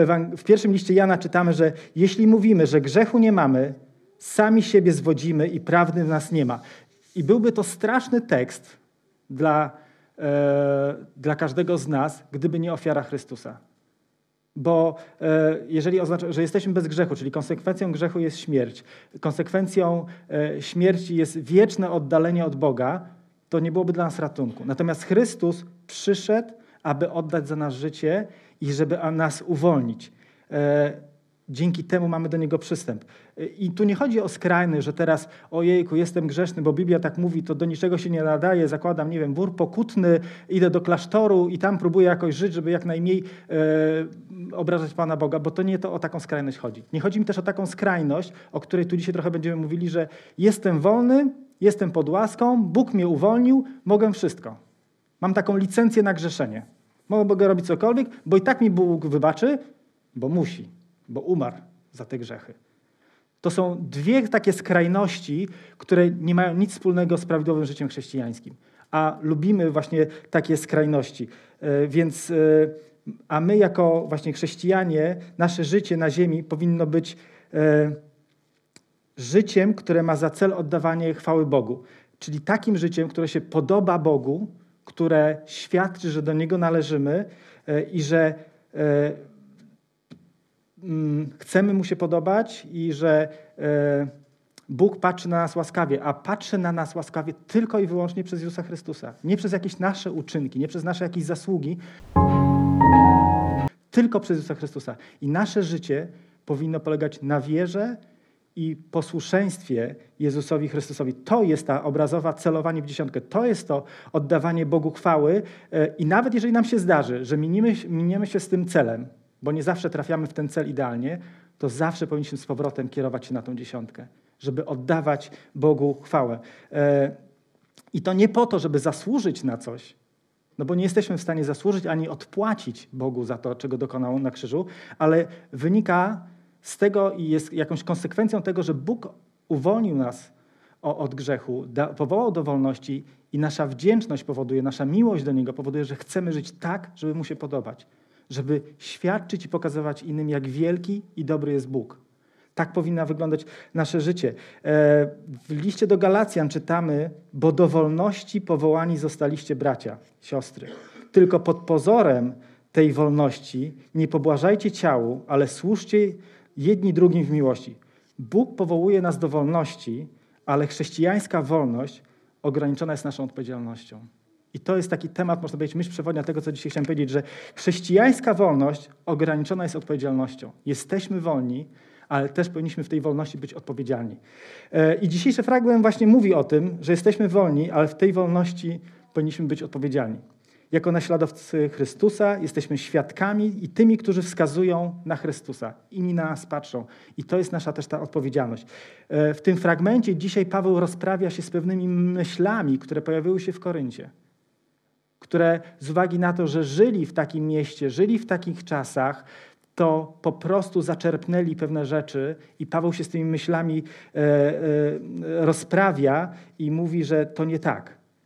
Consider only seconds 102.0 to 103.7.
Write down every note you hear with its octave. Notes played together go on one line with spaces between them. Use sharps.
F#2 C#3 G#5 C6
F2 D#3 A#5
G#5
F#5 A#5
C#3